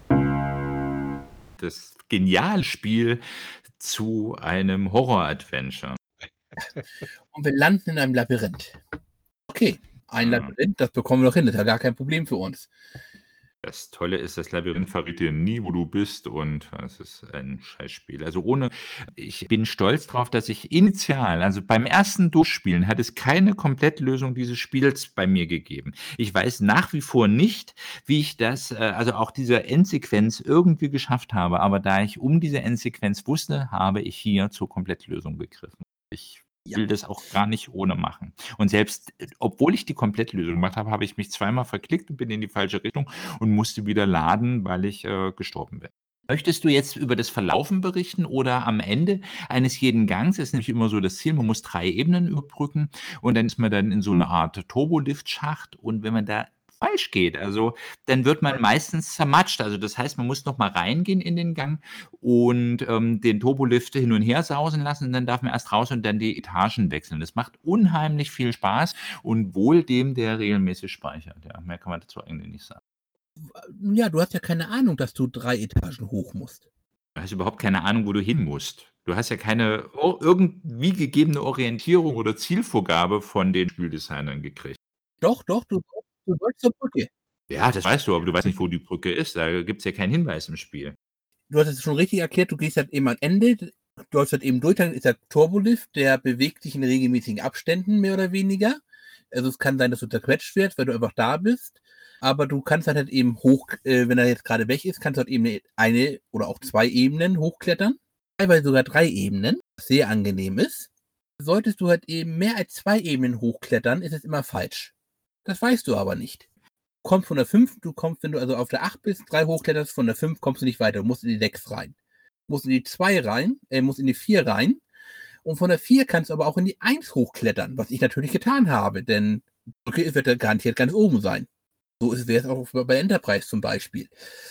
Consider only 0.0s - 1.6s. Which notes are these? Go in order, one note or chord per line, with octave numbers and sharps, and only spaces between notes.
C#2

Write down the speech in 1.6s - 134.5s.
das geniale Spiel zu einem Horror-Adventure. Und wir landen in einem Labyrinth. Okay, ein Ah. Labyrinth, das bekommen wir doch hin, das ist ja gar kein Problem für uns. Das Tolle ist, das Labyrinth verrät dir nie, wo du bist und es ist ein Scheißspiel. Also ohne, ich bin stolz drauf, dass ich initial, also beim ersten Durchspielen, hat es keine Komplettlösung dieses Spiels bei mir gegeben. Ich weiß nach wie vor nicht, wie ich das, äh, also auch diese Endsequenz irgendwie geschafft habe, aber da ich um diese Endsequenz wusste, habe ich hier zur Komplettlösung gegriffen. Ich. Will das auch gar nicht ohne machen. Und selbst, äh, obwohl ich die Komplettlösung gemacht habe, habe ich mich zweimal verklickt und bin in die falsche Richtung und musste wieder laden, weil ich äh, gestorben bin. Möchtest du jetzt über das Verlaufen berichten oder am Ende eines jeden Gangs ist nämlich immer so das Ziel, man muss drei Ebenen überbrücken und dann ist man dann in so einer Art Turbolift-Schacht und wenn man da falsch geht, also dann wird man meistens zermatscht. Also das heißt, man muss noch mal reingehen in den Gang und ähm, den Turbolift hin und her sausen lassen und dann darf man erst raus und dann die Etagen wechseln. Das macht unheimlich viel Spaß und wohl dem, der regelmäßig speichert. Ja, mehr kann man dazu eigentlich nicht sagen. Ja, du hast ja keine Ahnung, dass du drei Etagen hoch musst. Du hast überhaupt keine Ahnung, wo du hin musst. Du hast ja keine irgendwie gegebene Orientierung oder Zielvorgabe von den Spieldesignern gekriegt. Doch, doch, du, du sollst zur Brücke. Ja, das weißt du, aber du weißt nicht, wo die Brücke ist. Da gibt es ja keinen Hinweis im Spiel. Du hast es schon richtig erklärt, du gehst halt eben am Ende, du läufst halt eben durch, dann ist der Turbolift, der bewegt sich in regelmäßigen Abständen, mehr oder weniger. Also es kann sein, dass du zerquetscht wirst, weil du einfach da bist. Aber du kannst halt, halt eben hoch, äh, wenn er jetzt gerade weg ist, kannst du halt eben eine oder auch zwei Ebenen hochklettern. Teilweise sogar drei Ebenen, was sehr angenehm ist. Solltest du halt eben mehr als zwei Ebenen hochklettern, ist es immer falsch. Das weißt du aber nicht. Du kommst von der 5, du kommst, wenn du also auf der 8 bist, 3 hochkletterst, von der 5 kommst du nicht weiter, du musst in die 6 rein. Du musst in die 2 rein, äh, musst in die 4 rein. Und von der 4 kannst du aber auch in die 1 hochklettern, was ich natürlich getan habe, denn Brücke wird ja garantiert ganz oben sein. So wäre es auch bei Enterprise zum Beispiel.